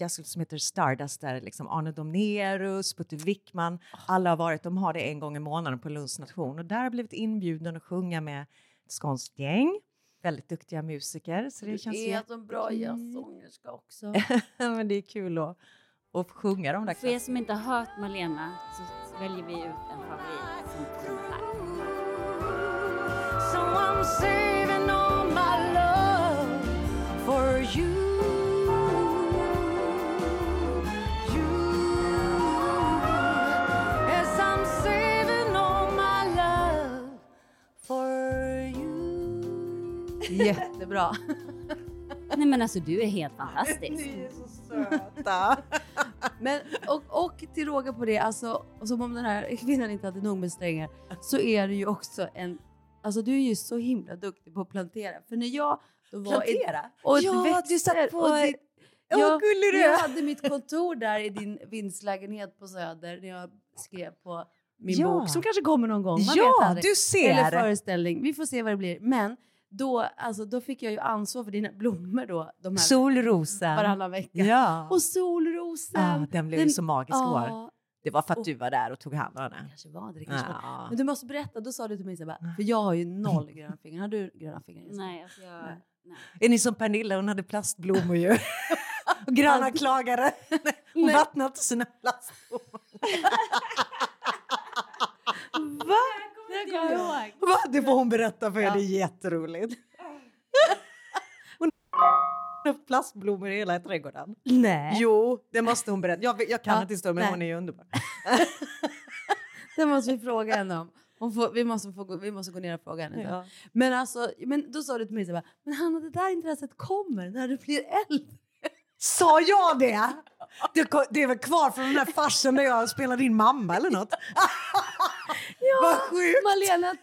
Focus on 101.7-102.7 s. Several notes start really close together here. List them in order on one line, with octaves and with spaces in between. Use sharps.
C#6 C6 D#6 F5 G5